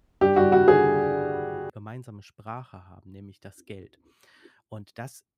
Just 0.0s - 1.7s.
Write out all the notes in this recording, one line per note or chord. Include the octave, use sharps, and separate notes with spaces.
G2 G4
G2 F#4
G3 F#4
D3 G#4